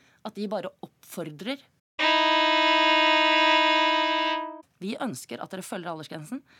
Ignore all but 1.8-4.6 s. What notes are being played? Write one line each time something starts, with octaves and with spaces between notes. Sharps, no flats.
D#4 E4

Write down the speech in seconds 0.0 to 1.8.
At de bare oppfordrer